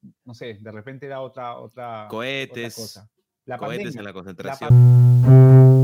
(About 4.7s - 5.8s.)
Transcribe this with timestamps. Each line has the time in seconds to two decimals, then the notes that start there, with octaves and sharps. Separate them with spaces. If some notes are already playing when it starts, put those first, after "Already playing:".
Already playing: B2
5.24 C3